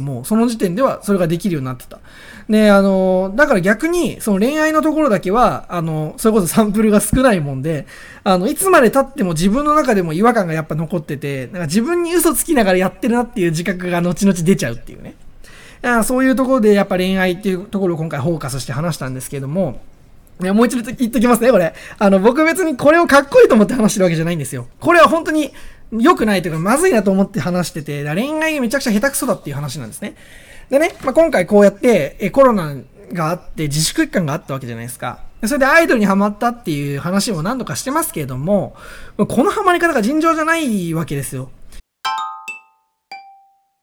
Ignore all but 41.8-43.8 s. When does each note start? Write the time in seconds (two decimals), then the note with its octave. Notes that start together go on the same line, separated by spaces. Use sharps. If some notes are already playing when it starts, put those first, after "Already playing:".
42.05 G5 A5 C6 E6 G6
42.18 D#6
42.48 E7
43.12 G5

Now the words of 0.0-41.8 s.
もう、その時点ではそれができるようになってた。で、あの、だから逆に、その恋愛のところだけは、あの、それこそサンプルが少ないもんで、あの、いつまで経っても自分の中でも違和感がやっぱ残ってて、なんか自分に嘘つきながらやってるなっていう自覚が後々出ちゃうっていうね。そういうところでやっぱ恋愛っていうところを今回フォーカスして話したんですけども、いや、もう一度言っときますね、これ。あの、僕別にこれをかっこいいと思って話してるわけじゃないんですよ。これは本当に、良くないというか、まずいなと思って話してて、恋愛がめちゃくちゃ下手くそだっていう話なんですね。でね、まあ、今回こうやって、え、コロナがあって自粛期間があったわけじゃないですか。それでアイドルにハマったっていう話も何度かしてますけれども、このハマり方が尋常じゃないわけですよ。